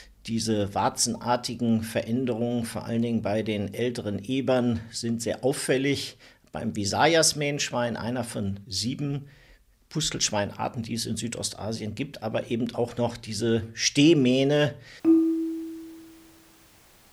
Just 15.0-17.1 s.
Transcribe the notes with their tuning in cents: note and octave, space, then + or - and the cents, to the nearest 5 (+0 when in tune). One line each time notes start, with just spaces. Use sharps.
E4 -20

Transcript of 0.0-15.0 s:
diese warzenartigen Veränderungen, vor allen Dingen bei den älteren Ebern, sind sehr auffällig beim Visayas-Mähnschwein, einer von sieben Pustelschweinarten, die es in Südostasien gibt, aber eben auch noch diese Stehmähne,